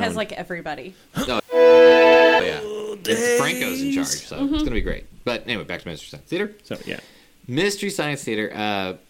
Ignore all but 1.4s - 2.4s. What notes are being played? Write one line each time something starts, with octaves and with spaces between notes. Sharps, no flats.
B3 E4 A4 B4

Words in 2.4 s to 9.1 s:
yeah. It's Franco's in charge, so Mm-hmm. it's gonna be great. But anyway, back to Mystery Science Theater. so yeah. Mystery Science Theater. Uh,